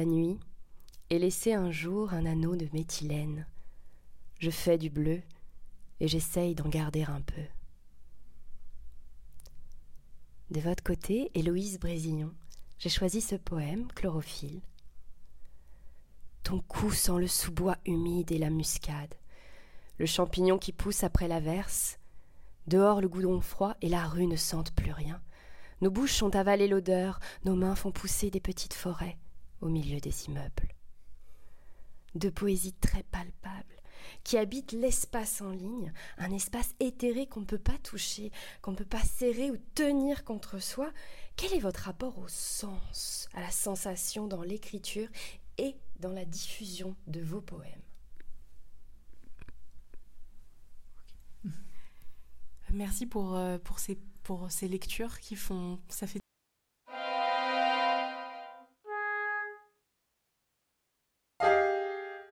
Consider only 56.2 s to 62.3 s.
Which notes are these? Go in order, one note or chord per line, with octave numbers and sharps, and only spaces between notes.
C4 B4 D#5 F5 G5
G#4
G4 G#4 D#5 F5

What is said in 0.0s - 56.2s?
nuit, et laisser un jour un anneau de méthylène. Je fais du bleu et j'essaye d'en garder un peu. De votre côté, Héloïse Brésillon, j'ai choisi ce poème, Chlorophylle. Ton cou sent le sous-bois humide et la muscade, le champignon qui pousse après l'averse, dehors le goudron froid et la rue ne sentent plus rien. Nos bouches ont avalé l'odeur, nos mains font pousser des petites forêts au milieu des immeubles de poésie très palpable, qui habite l'espace en ligne, un espace éthéré qu'on ne peut pas toucher, qu'on ne peut pas serrer ou tenir contre soi. Quel est votre rapport au sens, à la sensation dans l'écriture et dans la diffusion de vos poèmes? Merci pour, euh, pour ces pour ces lectures qui font. Ça fait